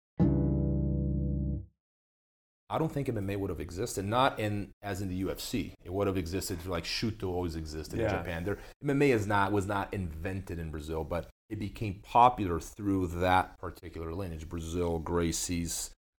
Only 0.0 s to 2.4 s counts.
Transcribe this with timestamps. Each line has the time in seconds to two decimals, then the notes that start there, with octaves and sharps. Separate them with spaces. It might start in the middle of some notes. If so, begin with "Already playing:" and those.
0.20 C#2 G2 E3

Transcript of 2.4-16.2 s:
I don't think MMA would have existed. Not in as in the UFC. It would have existed like Shooto always existed yeah. in Japan. There, MMA is not was not invented in Brazil, but it became popular through that particular lineage. Brazil, Gracie's,